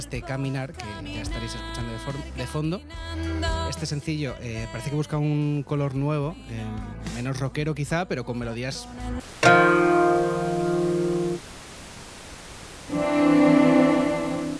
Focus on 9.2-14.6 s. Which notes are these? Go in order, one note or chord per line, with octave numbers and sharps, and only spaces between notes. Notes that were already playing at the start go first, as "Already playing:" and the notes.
D#3 F3
E3 C4 D4